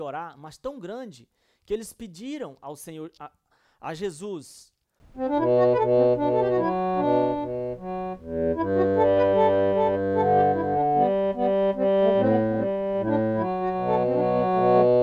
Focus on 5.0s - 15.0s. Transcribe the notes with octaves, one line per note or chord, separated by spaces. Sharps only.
C4
D4
B2 E4
F#4
B4
B2 A4
C4
B2 D4
A4
G4
F#4
F#3 E4
B2 D4
B2
F#3
E2
G2 E4
F#4
G3 A4
B4
G2 A4
G2 A4
D3 A4
G4
D3 E4
D4
G3 B3
G3 B3
G3 C4
A3
A2 C4
B3
B3
G3 C4
A2
E4
D4
F#3 E4
F#4
B2
A4
C4
F#3 D4
B3
B2 A3
A3